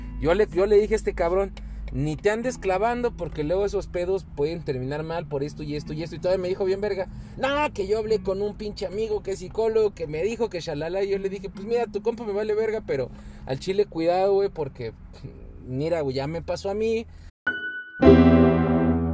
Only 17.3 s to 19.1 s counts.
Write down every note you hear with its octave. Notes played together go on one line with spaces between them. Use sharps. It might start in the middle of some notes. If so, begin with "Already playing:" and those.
F#6
E2 C4 E4 G4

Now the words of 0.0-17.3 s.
Yo le, yo le dije a este cabrón, ni te andes clavando porque luego esos pedos pueden terminar mal por esto y esto y esto. Y todavía me dijo bien verga, no, que yo hablé con un pinche amigo que es psicólogo, que me dijo que shalala. Y yo le dije, pues mira, tu compa me vale verga, pero al chile cuidado, güey, porque mira, güey, ya me pasó a mí.